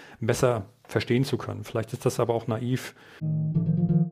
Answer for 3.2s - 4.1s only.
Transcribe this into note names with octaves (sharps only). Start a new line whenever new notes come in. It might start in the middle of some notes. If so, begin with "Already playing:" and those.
Already playing: A2 D#3
A2 D3 E3
D#3 F3
D#3 F3
D#3 F3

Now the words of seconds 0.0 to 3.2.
besser verstehen zu können. Vielleicht ist das aber auch naiv,